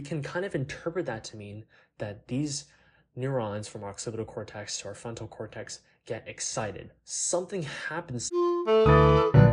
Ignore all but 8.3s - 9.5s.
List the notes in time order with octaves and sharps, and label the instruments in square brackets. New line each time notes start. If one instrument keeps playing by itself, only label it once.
[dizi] F4
[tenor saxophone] A3 [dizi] A4
[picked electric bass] D2 [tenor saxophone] E3 [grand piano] D#6 A6
[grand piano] A#1 [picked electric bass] D3 F#3 [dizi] B4